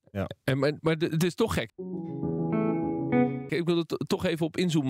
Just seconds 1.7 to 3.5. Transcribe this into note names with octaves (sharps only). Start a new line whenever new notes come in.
F#3
E3
C#3
E2
E3
E3 A3
E3
E2
C#3
C#3 B3
C#3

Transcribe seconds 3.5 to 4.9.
Hè? Ik wil er toch even op inzoomen.